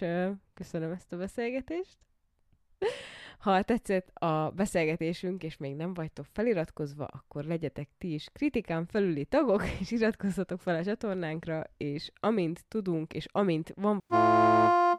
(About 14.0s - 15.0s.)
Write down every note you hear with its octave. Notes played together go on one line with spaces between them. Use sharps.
A2 F4